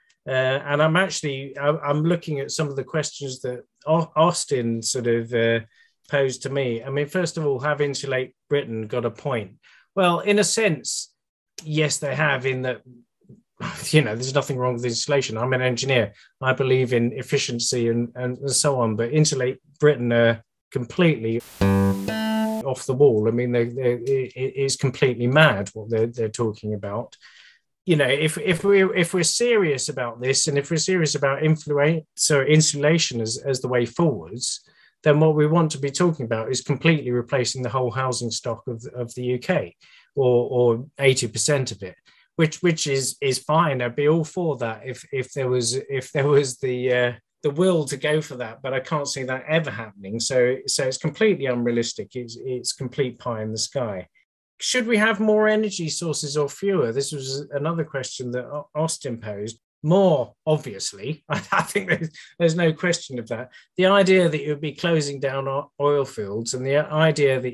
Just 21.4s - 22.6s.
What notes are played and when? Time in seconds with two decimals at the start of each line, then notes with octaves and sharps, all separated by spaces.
21.61 G2
22.08 A3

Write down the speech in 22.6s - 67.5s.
off the wall. I mean, they, they, it's completely mad what they're they're talking about you know, if if we if we're serious about this, and if we're serious about insulation as as the way forwards, then what we want to be talking about is completely replacing the whole housing stock of, of the UK or, or 80% of it. Which, which is is fine. I'd be all for that if if there was if there was the uh, the will to go for that, but I can't see that ever happening. So so it's completely unrealistic. It's it's complete pie in the sky. Should we have more energy sources or fewer? This was another question that Austin posed. More, obviously. I, think there's, there's no question of that. The idea that you would be closing down oil fields and the idea that